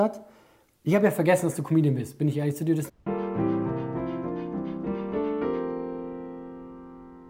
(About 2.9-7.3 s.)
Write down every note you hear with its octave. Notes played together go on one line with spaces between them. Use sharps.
G3 A#3 F4 A4
A2 E3 G3 C4 G4
C3 E3 A#3
F3 C4 E4
F3 A#3 D4 F4
E3 G3 C4
G3 A#3 F4
A3 D4 A4
F3 C4 G4 A#4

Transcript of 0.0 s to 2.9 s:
hat. Ich habe ja vergessen, dass du Comedian bist, bin ich ehrlich zu dir, das ist